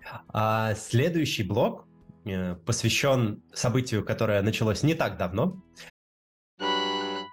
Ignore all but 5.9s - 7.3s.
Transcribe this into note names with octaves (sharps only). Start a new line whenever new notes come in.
G2 F#3 B5 F#6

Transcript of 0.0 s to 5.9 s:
А следующий блок э, посвящен событию, которое началось не так давно.